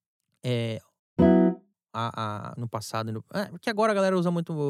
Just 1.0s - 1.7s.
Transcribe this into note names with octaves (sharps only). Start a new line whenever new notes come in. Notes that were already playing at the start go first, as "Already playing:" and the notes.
F#3 B3 E4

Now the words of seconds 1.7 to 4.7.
a, a- no passado, no, é, porque agora a galera usa muito